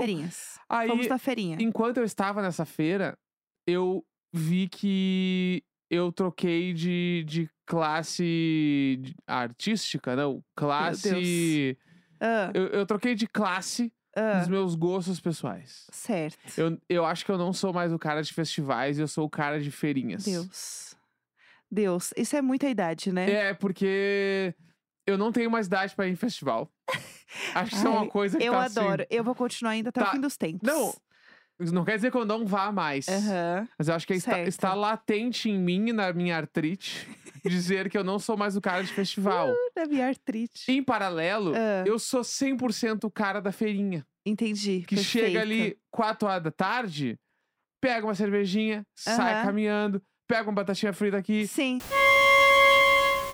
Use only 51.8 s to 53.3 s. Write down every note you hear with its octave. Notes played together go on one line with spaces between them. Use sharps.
C#5 C6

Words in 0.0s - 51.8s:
feirinhas. Aí, Vamos na feirinha. enquanto eu estava nessa feira, eu vi que eu troquei de, de classe artística, não, classe. Ah, Eu, eu troquei de classe ah, nos meus gostos pessoais. certo. Eu, eu acho que eu não sou mais o cara de festivais, eu sou o cara de feirinhas. Deus. Deus. Isso é muita idade, né? É, porque eu não tenho mais idade pra ir em festival. Acho que isso é uma coisa que Eu tá assim- adoro. Eu vou continuar ainda até Tá. o fim dos tempos. Não, não quer dizer que eu não vá mais. Aham. Mas eu acho que está, está latente em mim, na minha artrite, dizer que eu não sou mais o cara de festival. Da minha artrite. em paralelo, Ah. eu sou 100% o cara da feirinha. Entendi. Que chega ali 4 horas da tarde, pega uma cervejinha, sai Aham. caminhando, pega uma batatinha frita aqui, Sim.